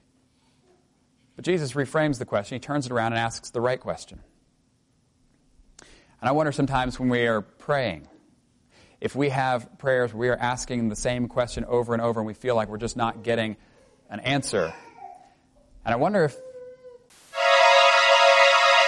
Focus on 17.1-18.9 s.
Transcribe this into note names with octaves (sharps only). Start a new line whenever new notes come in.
C#5 E5 F5 A#5 B5 D#6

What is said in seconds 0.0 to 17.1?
But Jesus reframes the question. He turns it around and asks the right question. And I wonder sometimes when we are praying, if we have prayers we are asking the same question over and over and we feel like we're just not getting an answer. And I wonder if,